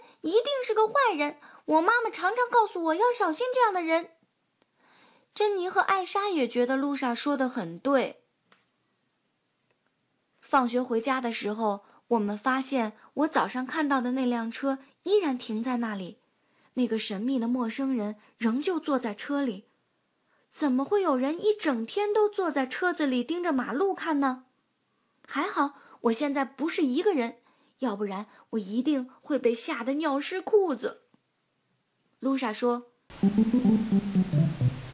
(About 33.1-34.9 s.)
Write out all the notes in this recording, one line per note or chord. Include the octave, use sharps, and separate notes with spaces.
G3
A3
B3
G3
A3
G3
F#3
D3
E3
B2